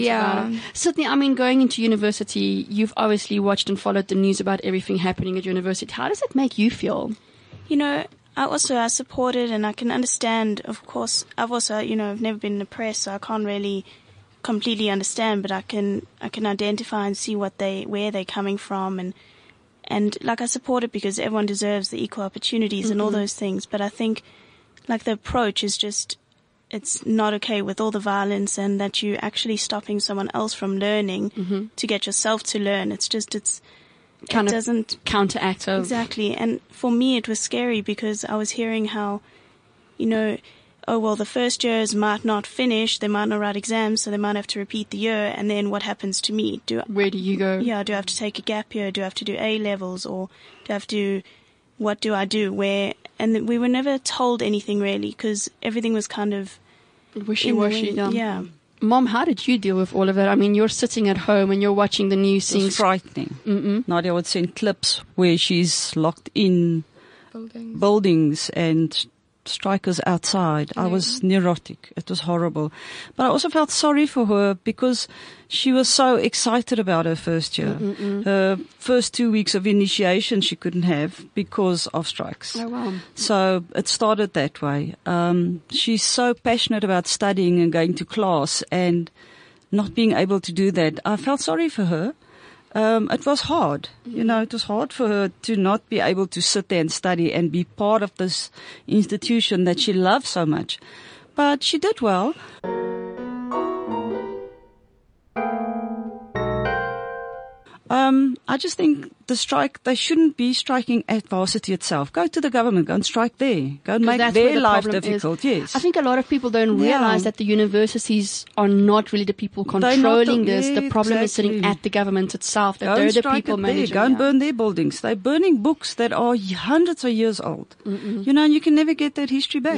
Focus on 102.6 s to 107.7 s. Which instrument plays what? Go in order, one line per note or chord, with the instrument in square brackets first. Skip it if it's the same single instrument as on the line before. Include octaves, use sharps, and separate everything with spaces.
[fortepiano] F#3 A#3
B3
E4 F#4 B4 E5 A#5 C#6
A2 A#3 A#5
G4 B4
[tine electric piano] A3 A#3 G#4 B4 F5 G5
B1 G#3 F#4 A4 A#6
A#4 C5 F5 G5 F#6 G6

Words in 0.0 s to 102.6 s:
yeah. about. Sydney, I mean, going into university, you've obviously watched and followed the news about everything happening at university. How does that make you feel? You know, I also I support it and I can understand. Of course, I've also you know I've never been in the press, so I can't really completely understand. But I can I can identify and see what they where they're coming from and and like I support it because everyone deserves the equal opportunities and all mm-hmm. those things. But I think like the approach is just it's not okay with all the violence and that you're actually stopping someone else from learning mm-hmm. to get yourself to learn. It's just it's Kind it of doesn't Counteract of Exactly. And for me, it was scary because I was hearing how, you know, oh, well, the first years might not finish. They might not write exams, so they might have to repeat the year. And then what happens to me? Do where do you go? yeah, do I have to take a gap year? Do I have to do A levels or do I have to, what do I do? Where, and we were never told anything really because everything was kind of wishy washy. Yeah. yeah. Mom, how did you deal with all of that? I mean, you're sitting at home and you're watching the news, It seeing was frightening. Mm-mm. Nadia would send clips where she's locked in buildings. buildings and strikers outside. I was neurotic. It was horrible. But I also felt sorry for her because she was so excited about her first year. Mm, mm, mm. Her first two weeks of initiation she couldn't have because of strikes. Oh wow. So it started that way. Um, she's so passionate about studying and going to class and not being able to do that. I felt sorry for her. Um, it was hard. You know, it was hard for her to not be able to sit there and study and be part of this institution that she loved so much. But she did well.